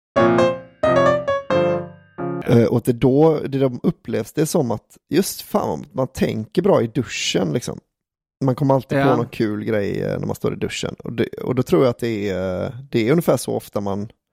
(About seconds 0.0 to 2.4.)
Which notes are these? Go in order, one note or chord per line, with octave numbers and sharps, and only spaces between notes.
C2 A#2 F3 C#5
C5
C2 C3 F3 D#5
C#5
D5
C#5
G2 D3 F3 C5
C#3 F3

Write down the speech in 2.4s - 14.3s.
Eh, och att det då, det de upplevs det som att, just fan, man tänker bra i duschen liksom. Man kommer alltid Ja. på någon kul grej eh, när man står i duschen. Och, det, och då tror jag att det är, det är ungefär så ofta man,